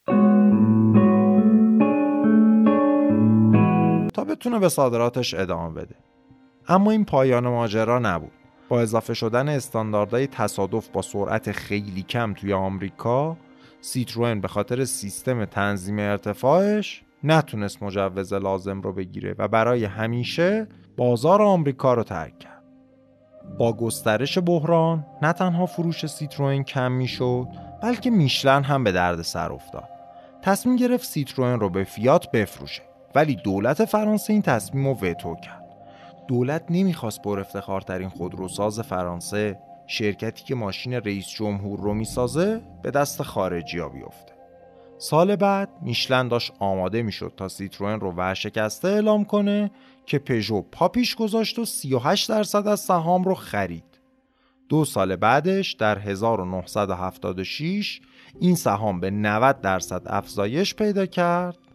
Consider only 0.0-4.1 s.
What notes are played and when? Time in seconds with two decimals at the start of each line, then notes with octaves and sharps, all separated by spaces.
0.08 G#3 B3 F#4 C#5
0.52 A2
0.94 G#3 B3 F#4 C#5
1.38 A3
1.80 D4 G#4 C#5
2.24 A3
2.66 D4 G#4 C#5
3.10 A2
3.53 E3 G#3 B3 F#4